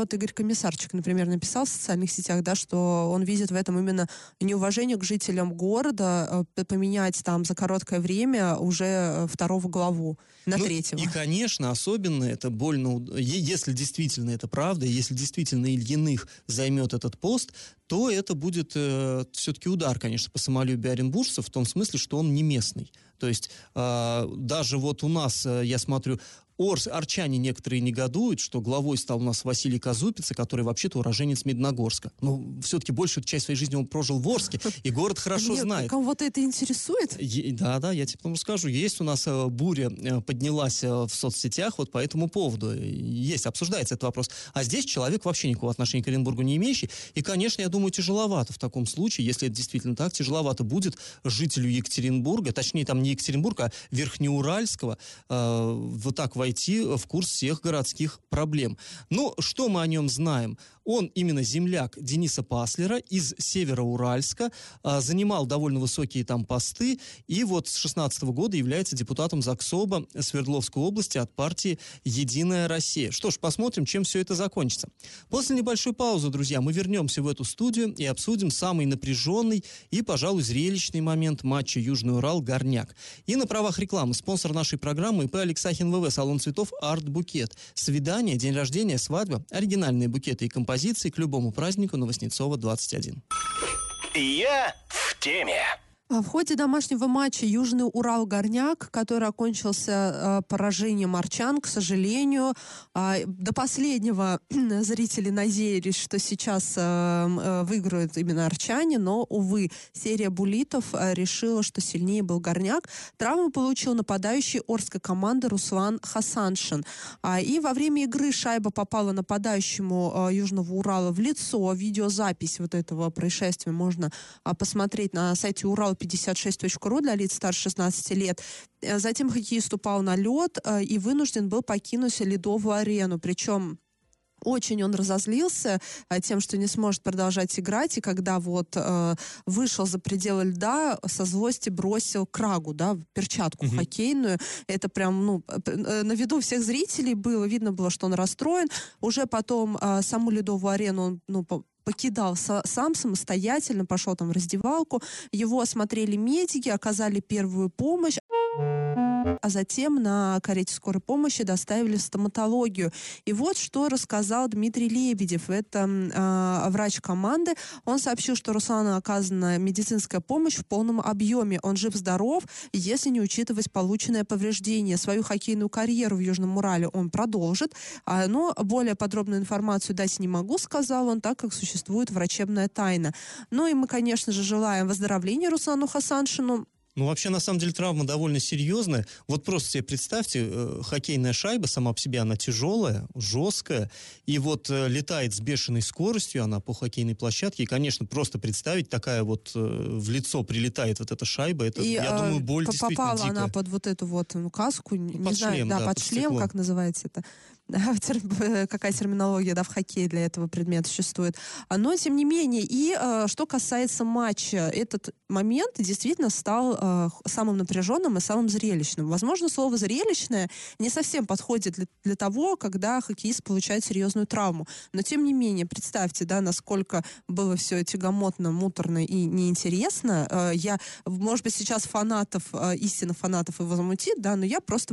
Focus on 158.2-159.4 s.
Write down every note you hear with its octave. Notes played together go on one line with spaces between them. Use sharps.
A#4
D3
B3
F2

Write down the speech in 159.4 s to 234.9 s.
а затем на карете скорой помощи доставили в стоматологию. И вот что рассказал Дмитрий Лебедев, это а, врач команды. Он сообщил, что Руслану оказана медицинская помощь в полном объеме. Он жив-здоров, если не учитывать полученное повреждение. Свою хоккейную карьеру в Южном Урале он продолжит, а, но более подробную информацию дать не могу, сказал он, так как существует врачебная тайна. Ну и мы, конечно же, желаем выздоровления Руслану Хасаншину. Ну, вообще, на самом деле, травма довольно серьезная. Вот просто себе представьте, э, хоккейная шайба сама по себе, она тяжелая, жесткая, и вот э, летает с бешеной скоростью она по хоккейной площадке, и, конечно, просто представить, такая вот э, в лицо прилетает вот эта шайба, это, и я э, думаю, боль по- действительно попала она под вот эту вот ну, каску, не под знаю, шлем, да, да, под под шлем, стекло. как называется это. Какая терминология да, в хоккее для этого предмета существует. Но, тем не менее, и что касается матча, этот момент действительно стал самым напряженным и самым зрелищным. Возможно, слово «зрелищное» не совсем подходит для, для того, когда хоккеист получает серьезную травму. Но, тем не менее, представьте, да, насколько было все тягомотно, муторно и неинтересно. Я, может быть, сейчас фанатов, истинных фанатов и возмутит, да, но я просто